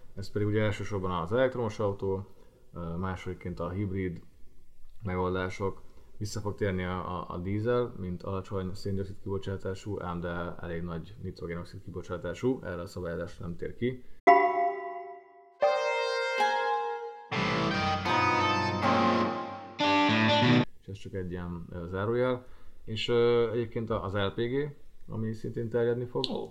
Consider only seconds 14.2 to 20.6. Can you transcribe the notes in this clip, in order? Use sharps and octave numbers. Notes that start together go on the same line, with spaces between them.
F#4 G4 F5 G5 B5
A#4 C5 D5 G5 D#6
G#4 G#5
B1 A2 C3 E3 G3
F#2 D#5 G5
G2 B2 F3 F#3 B3 D#4
A4
A#2 D#3 G#3 C4 C#4
D4 G4
A2
D4
B2 D#3